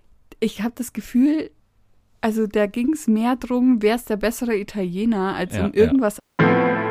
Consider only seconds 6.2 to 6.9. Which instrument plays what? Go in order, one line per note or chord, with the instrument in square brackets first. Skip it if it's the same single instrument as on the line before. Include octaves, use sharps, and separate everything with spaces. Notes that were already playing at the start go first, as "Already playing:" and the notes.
[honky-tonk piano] A2 F3 A3 C4 [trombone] B3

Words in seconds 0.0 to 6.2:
ich habe das Gefühl, also da ging es mehr drum, wer ist der bessere Italiener, als Ja, um irgendwas